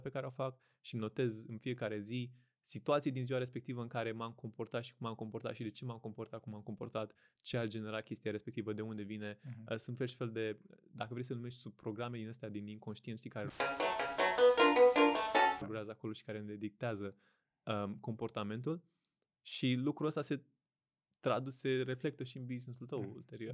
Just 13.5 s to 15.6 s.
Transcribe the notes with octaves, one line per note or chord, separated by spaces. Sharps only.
C#3
F#3 A3
C#3
F#3 A3
B3
D4 F4 A#4
B3
D4 F4 A#4
A3
C#4 F#4 A4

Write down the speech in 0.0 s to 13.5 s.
pe care o fac și îmi notez în fiecare zi situații din ziua respectivă în care m-am comportat și cum am comportat și de ce m-am comportat, cum am comportat, ce a generat chestia respectivă, de unde vine. Uh-huh. Sunt fel și fel de, dacă vrei să numești sub programe din astea din inconștient, știi, care da.